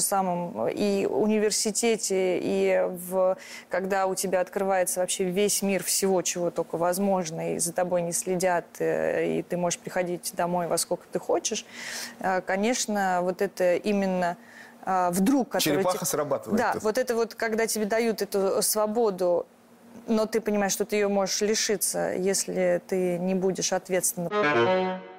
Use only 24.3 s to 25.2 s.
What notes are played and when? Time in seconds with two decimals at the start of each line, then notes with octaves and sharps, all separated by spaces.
24.31 G#3
24.43 D3
24.54 A#2
24.65 F#3